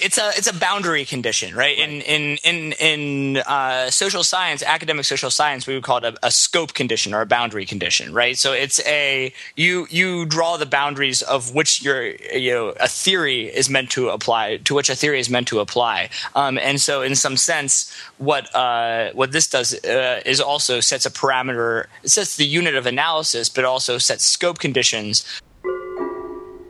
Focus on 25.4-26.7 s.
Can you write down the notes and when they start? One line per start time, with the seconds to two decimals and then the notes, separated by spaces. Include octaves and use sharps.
25.64 F#4 G#4 C5
25.97 D4 F4 G#4 E5 G5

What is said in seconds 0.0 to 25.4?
It's a it's a boundary condition, right? right. In in in in uh, social science, academic social science, we would call it a, a scope condition or a boundary condition, right? So it's a you you draw the boundaries of which you're you know a theory is meant to apply to which a theory is meant to apply. Um, and so, in some sense, what uh, what this does uh, is also sets a parameter. It sets the unit of analysis, but also sets scope conditions,